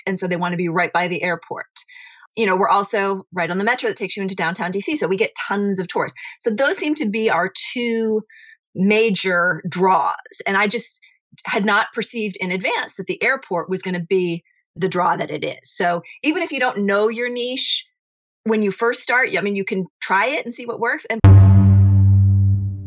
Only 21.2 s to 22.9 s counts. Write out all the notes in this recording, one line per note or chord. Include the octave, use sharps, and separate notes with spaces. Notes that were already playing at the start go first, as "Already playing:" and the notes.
G2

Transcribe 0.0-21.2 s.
And so they want to be right by the airport. You know, we're also right on the metro that takes you into downtown DC. So we get tons of tourists. So those seem to be our two major draws. And I just had not perceived in advance that the airport was going to be the draw that it is. So even if you don't know your niche, when you first start, I mean, you can try it and see what works, and